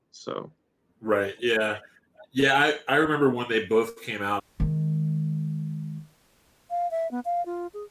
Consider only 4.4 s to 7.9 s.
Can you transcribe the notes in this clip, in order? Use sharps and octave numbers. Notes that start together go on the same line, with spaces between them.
D#3 G#3
F5
E5
B3
F5
F4
G#4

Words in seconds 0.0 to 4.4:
So Right. Yeah. Yeah. I, I remember when they both came out.